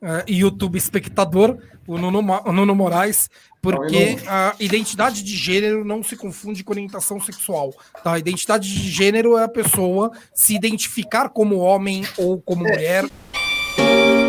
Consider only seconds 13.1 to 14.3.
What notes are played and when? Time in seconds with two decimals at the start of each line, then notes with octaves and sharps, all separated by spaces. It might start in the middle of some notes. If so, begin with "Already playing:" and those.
13.34 D6
13.78 A#3 C#4 G4 A#4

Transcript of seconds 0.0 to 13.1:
YouTube espectador, o Nuno, o Nuno Moraes, porque a identidade de gênero não se confunde com orientação sexual. Tá? A identidade de gênero é a pessoa se identificar como homem ou como é, mulher